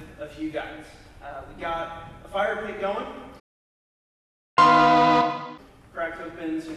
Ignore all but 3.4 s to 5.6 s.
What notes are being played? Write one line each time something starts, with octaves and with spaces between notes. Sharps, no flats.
D#3 B3 B4 F5 C6